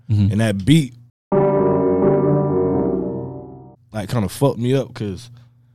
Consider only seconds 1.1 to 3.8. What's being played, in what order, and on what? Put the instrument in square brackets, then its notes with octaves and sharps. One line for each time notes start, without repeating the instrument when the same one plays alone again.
[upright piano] D3 G3
F#2
F#2
D3 G3
D3
F#2
C2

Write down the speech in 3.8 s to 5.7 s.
like kind of fucked me up because